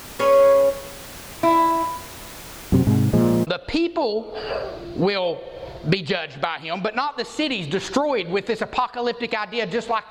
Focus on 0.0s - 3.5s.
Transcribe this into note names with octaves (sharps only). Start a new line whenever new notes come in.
C#4 G#4 B4 C#5
E4
F#2 C3
G#2 C3
A#2 F3 G#3